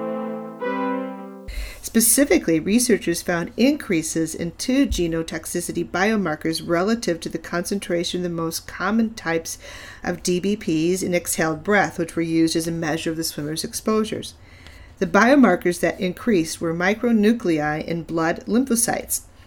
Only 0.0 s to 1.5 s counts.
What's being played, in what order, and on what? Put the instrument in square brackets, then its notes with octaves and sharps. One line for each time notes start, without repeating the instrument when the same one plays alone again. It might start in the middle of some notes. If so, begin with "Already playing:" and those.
Already playing: [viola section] E3 A3 C4
G3 C4 B4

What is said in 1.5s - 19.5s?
Specifically, researchers found increases in two genotoxicity biomarkers relative to the concentration of the most common types of DBPs in exhaled breath, which were used as a measure of the swimmer's exposures. The biomarkers that increased were micronuclei in blood lymphocytes,